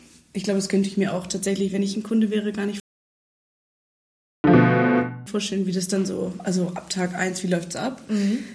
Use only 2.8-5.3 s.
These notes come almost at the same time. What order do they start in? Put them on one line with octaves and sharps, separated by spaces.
D3 F3 A3 B2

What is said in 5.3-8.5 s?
vorstellen, wie das dann so, also ab Tag 1, wie läuft's ab?